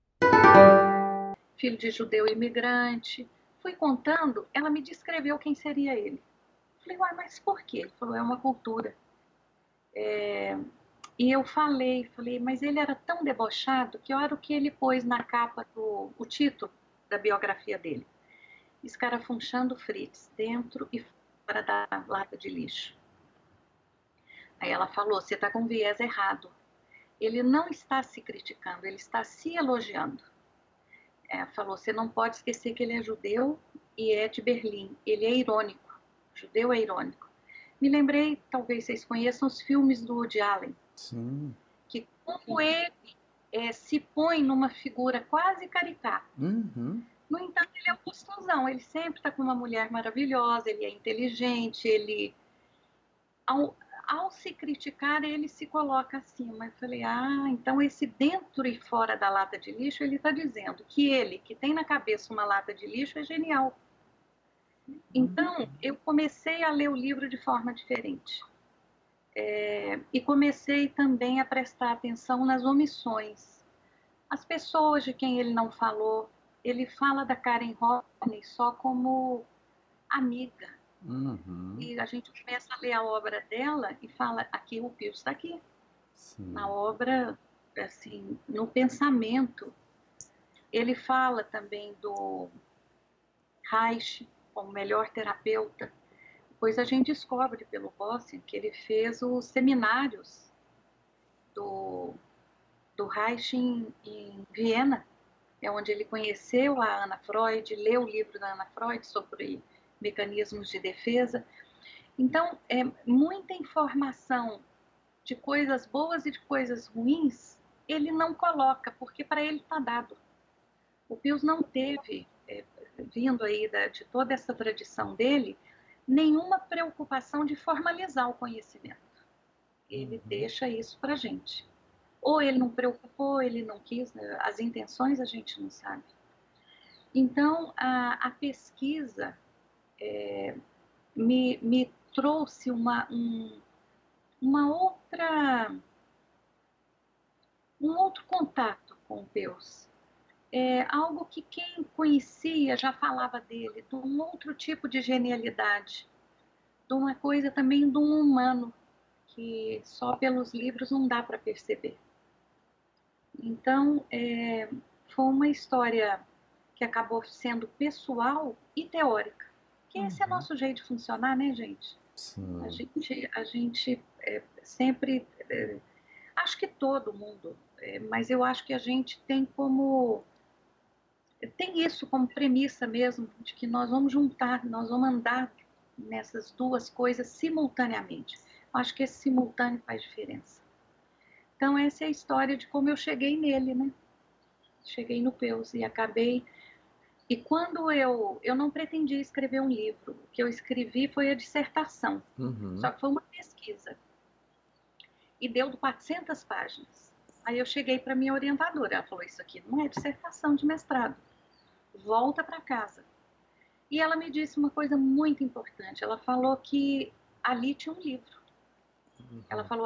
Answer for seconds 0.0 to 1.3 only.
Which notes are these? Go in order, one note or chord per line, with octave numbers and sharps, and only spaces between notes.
B4
A4
G4
G3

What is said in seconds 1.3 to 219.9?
filho de judeu imigrante, fui contando, ela me descreveu quem seria ele. Falei, uai, mas por quê? Ele falou, é uma cultura. É... E eu falei, falei, mas ele era tão debochado que olha o que ele pôs na capa do o título da biografia dele escarafunchando Fritz dentro e fora da lata de lixo. Aí ela falou: você está com viés errado. Ele não está se criticando, ele está se elogiando. É, falou: você não pode esquecer que ele é judeu e é de Berlim. Ele é irônico. Judeu é irônico. Me lembrei, talvez vocês conheçam os filmes do Woody Allen. Sim. Que como ele é, se põe numa figura quase caricata. Uhum. No entanto, ele é um gostosão, ele sempre está com uma mulher maravilhosa, ele é inteligente, ele. Ao, ao se criticar, ele se coloca acima. Eu falei, ah, então esse dentro e fora da lata de lixo, ele está dizendo que ele, que tem na cabeça uma lata de lixo, é genial. Então, eu comecei a ler o livro de forma diferente. É, e comecei também a prestar atenção nas omissões. As pessoas de quem ele não falou, ele fala da Karen Horney só como amiga. Uhum. E a gente começa a ler a obra dela e fala, aqui o Pio está aqui. Sim. Na obra, assim, no pensamento. Ele fala também do Reich como melhor terapeuta. Depois a gente descobre pelo Bossen que ele fez os seminários do, do Reich em, em Viena é onde ele conheceu a Ana Freud, leu o livro da Ana Freud sobre mecanismos de defesa. Então, é muita informação de coisas boas e de coisas ruins, ele não coloca, porque para ele está dado. O Pius não teve, é, vindo aí da, de toda essa tradição dele, nenhuma preocupação de formalizar o conhecimento. Ele uhum. deixa isso para a gente. Ou ele não preocupou, ele não quis, né? as intenções a gente não sabe. Então, a, a pesquisa é, me, me, trouxe uma, um, uma outra, um outro contato com Deus. É algo que quem conhecia já falava dele, de um outro tipo de genialidade, de uma coisa também de um humano que só pelos livros não dá para perceber. Então, é, foi uma história que acabou sendo pessoal e teórica. Que uhum. esse é uhum. nosso jeito de funcionar, né, gente? Sim. A gente, a gente é, sempre. É, acho que todo mundo, é, mas eu acho que a gente tem como. Tem isso como premissa mesmo, de que nós vamos juntar, nós vamos andar nessas duas coisas simultaneamente. Acho que esse simultâneo faz diferença. Então, essa é a história de como eu cheguei nele, né? Cheguei no Peus e acabei. E quando eu. Eu não pretendia escrever um livro. O que eu escrevi foi a dissertação. Uhum. Só que foi uma pesquisa. E deu 400 páginas. Aí eu cheguei para minha orientadora. Ela falou: Isso aqui não é dissertação de mestrado. Volta para casa. E ela me disse uma coisa muito importante. Ela falou que ali tinha um livro. Uhum. Ela falou: